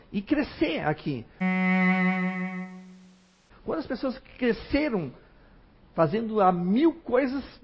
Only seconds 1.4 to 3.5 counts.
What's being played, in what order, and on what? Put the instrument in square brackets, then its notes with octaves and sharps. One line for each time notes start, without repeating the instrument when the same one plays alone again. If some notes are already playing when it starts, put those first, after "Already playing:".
Already playing: [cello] F#3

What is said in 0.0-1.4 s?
e crescer aqui.